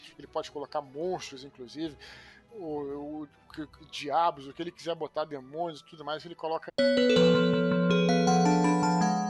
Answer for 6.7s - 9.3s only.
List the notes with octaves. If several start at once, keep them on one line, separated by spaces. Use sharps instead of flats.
B3 C#5
B3 B4
A4
F3 B4
F3
F3
F3
F3 G#4
B3 F5
F3 F#5
D4 A5
D4 B5
F3 A5
G#3 F#5